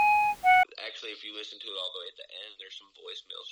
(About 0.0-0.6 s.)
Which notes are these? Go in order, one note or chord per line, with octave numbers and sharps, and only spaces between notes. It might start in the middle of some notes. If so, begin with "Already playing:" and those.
Already playing: G#5
F#5